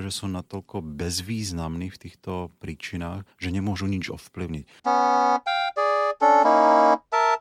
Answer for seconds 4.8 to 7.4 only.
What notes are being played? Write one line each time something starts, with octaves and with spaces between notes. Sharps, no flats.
B3 C#4
F5 G5
G#4 D5
C#4 D4 A4
A#3 C#4 D#4 E4
A#4 E5 A5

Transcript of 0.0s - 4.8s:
že sú natoľko bezvýznamní v týchto príčinách, že nemôžu nič ovplyvniť.